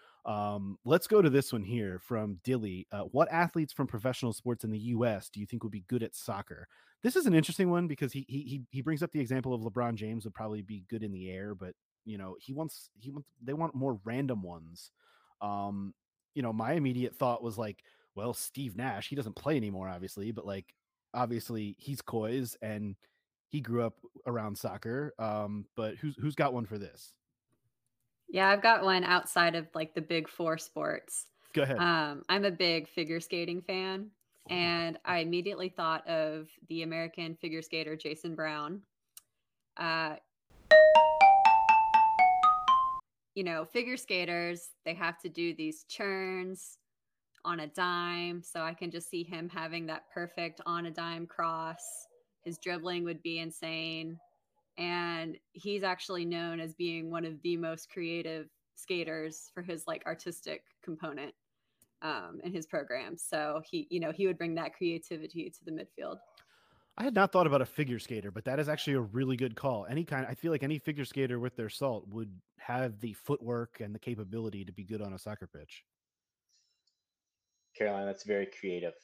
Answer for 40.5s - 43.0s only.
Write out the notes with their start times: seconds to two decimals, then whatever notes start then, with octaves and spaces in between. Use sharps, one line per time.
40.71 D#5
40.95 A#5
41.21 G5
41.45 A5
41.69 A5
41.94 A5
42.19 F#5
42.43 D#6
42.68 C6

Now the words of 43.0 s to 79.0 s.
you know, figure skaters, they have to do these churns on a dime. So I can just see him having that perfect on a dime cross. His dribbling would be insane and he's actually known as being one of the most creative skaters for his like artistic component um, in his program. So he, you know, he would bring that creativity to the midfield. I had not thought about a figure skater, but that is actually a really good call. Any kind, I feel like any figure skater with their salt would have the footwork and the capability to be good on a soccer pitch. Caroline, that's very creative.